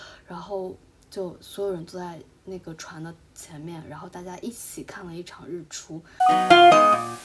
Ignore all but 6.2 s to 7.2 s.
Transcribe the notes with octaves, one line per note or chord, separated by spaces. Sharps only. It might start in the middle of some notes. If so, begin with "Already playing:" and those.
Already playing: F#5
F#3 B3 D#4
B2 F4 F5
G#3 B3 D#4 D#5
A#2